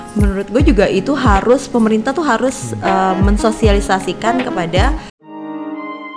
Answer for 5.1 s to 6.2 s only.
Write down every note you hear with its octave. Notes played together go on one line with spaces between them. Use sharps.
D#3 G#3 D4 A#5
C6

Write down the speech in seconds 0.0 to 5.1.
menurut gue juga itu harus pemerintah tuh harus eh, mensosialisasikan kepada